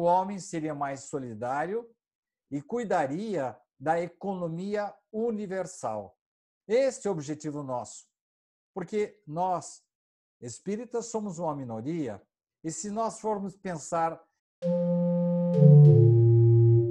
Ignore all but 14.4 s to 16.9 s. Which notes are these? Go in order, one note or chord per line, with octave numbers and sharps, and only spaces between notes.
F3
D3
A#2